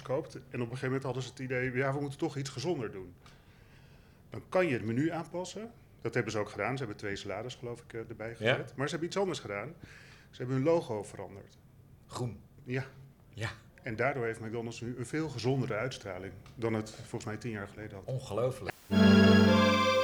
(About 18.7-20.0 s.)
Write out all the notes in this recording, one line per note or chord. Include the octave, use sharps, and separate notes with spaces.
G2 A3 F6 G#6
C5 D6